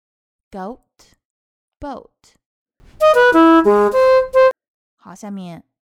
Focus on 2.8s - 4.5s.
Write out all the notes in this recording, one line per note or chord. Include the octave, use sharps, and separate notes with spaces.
D#5
B4
E4
G#3
C5
C5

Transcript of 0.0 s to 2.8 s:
goat boat。